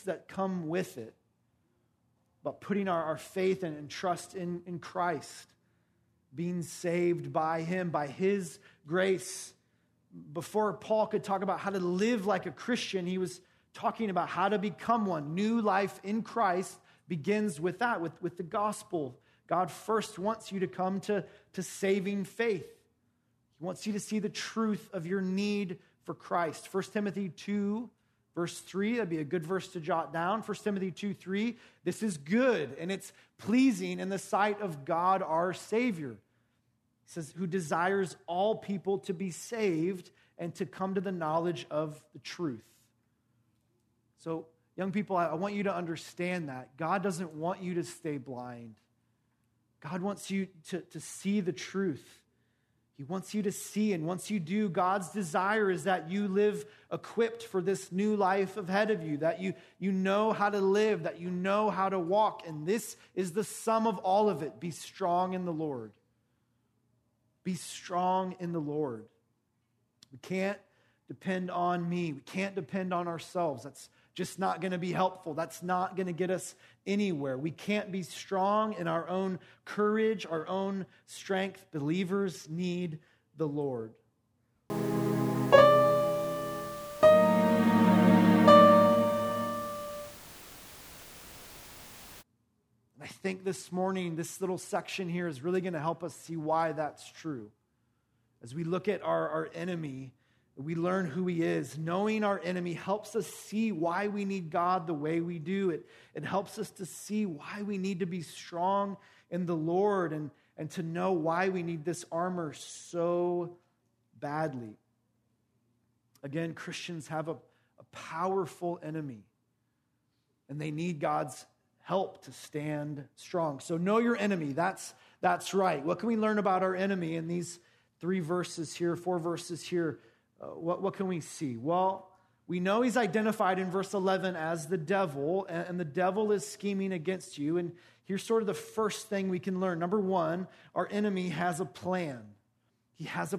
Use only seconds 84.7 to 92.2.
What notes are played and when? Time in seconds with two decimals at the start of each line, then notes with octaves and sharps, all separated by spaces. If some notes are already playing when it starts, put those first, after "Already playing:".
Already playing: C3 E3 G#3
85.52 C#5
85.58 D5
87.03 A2 F#3 A#3 D#4 D#5
88.48 D5